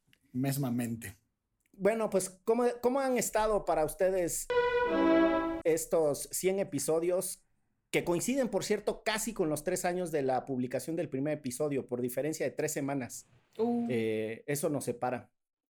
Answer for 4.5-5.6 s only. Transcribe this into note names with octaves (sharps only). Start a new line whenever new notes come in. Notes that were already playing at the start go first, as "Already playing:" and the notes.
Already playing: B4
G3 C#4 E4